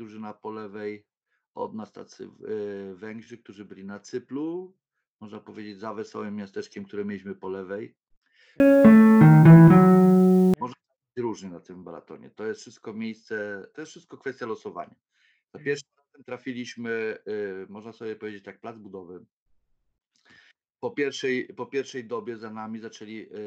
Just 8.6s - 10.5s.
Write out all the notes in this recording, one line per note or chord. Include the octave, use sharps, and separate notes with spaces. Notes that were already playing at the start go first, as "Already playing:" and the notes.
Already playing: C#4
A3
D#3
E3
F#3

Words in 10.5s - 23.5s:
Różnie na tym balatonie. To jest wszystko miejsce, to jest wszystko kwestia losowania. Za Mhm. pierwszym razem trafiliśmy, y, można sobie powiedzieć tak, plac budowy. Po pierwszej, po pierwszej dobie za nami zaczęli